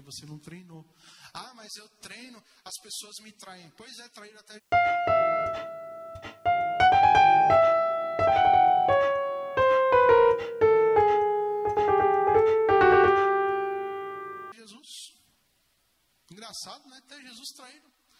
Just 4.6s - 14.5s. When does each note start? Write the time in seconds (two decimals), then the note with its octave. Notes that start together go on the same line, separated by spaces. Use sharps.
4.72 F5
5.07 E5
6.46 F5
6.80 F#5
6.92 G5
7.03 G#5
7.15 G5
7.50 E5
8.19 E5
8.27 G5
8.36 F#5
8.45 G5
8.53 F#5
8.88 C#5
9.57 C5
9.92 B4
10.09 A#4
10.61 A4
10.96 G#4
11.65 G#4
11.77 G#4
11.88 G4
12.00 G4
12.27 G#4
12.34 A4
12.69 G4
12.81 F#4
12.92 G4
13.04 G4